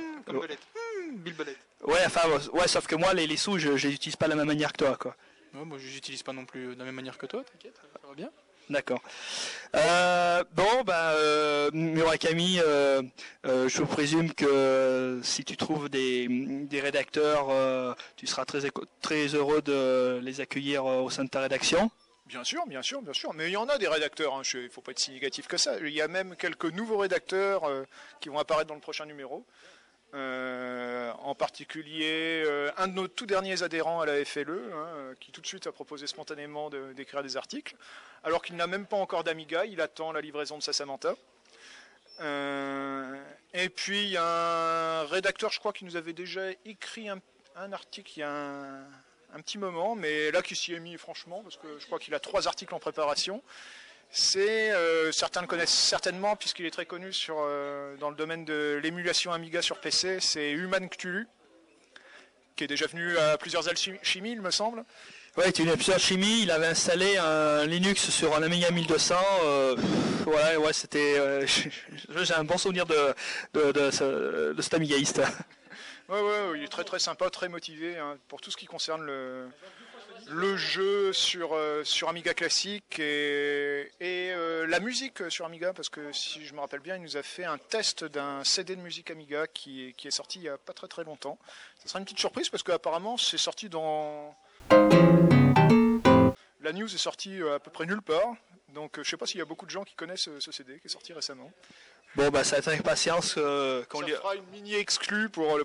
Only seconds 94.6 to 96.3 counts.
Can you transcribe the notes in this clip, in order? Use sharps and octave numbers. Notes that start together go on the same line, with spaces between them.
G#3 D#4 C5 E5 F5
E3 F3 C#4 E4 G#4
C#2 G2 C#3 B3
B1 D#3 G4 G5 A5
A#3 A4
F2 A2 C4 G4 B4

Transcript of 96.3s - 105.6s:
La news est sortie euh, à peu près nulle part, donc je sais pas s'il y a beaucoup de gens qui connaissent ce CD qui est sorti récemment. Bon, bah, ça attend avec patience euh, qu'on Ça fera une mini exclue pour le